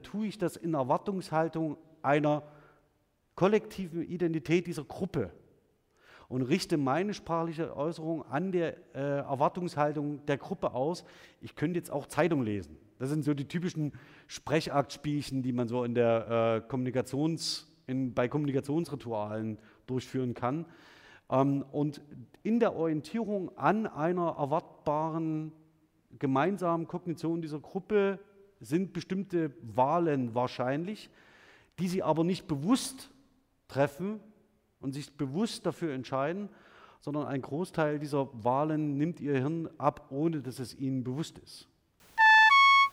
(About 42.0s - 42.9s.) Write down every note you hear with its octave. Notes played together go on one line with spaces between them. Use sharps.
A5
C#6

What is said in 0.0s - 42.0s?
tue ich das in Erwartungshaltung einer kollektiven Identität dieser Gruppe und richte meine sprachliche Äußerung an der äh, Erwartungshaltung der Gruppe aus. Ich könnte jetzt auch Zeitung lesen. Das sind so die typischen Sprechaktspielchen, die man so in der äh, Kommunikations, in, bei Kommunikationsritualen durchführen kann. Ähm, und in der Orientierung an einer erwartbaren gemeinsamen Kognition dieser Gruppe sind bestimmte Wahlen wahrscheinlich, die sie aber nicht bewusst treffen und sich bewusst dafür entscheiden, sondern ein Großteil dieser Wahlen nimmt ihr Hirn ab, ohne dass es ihnen bewusst ist.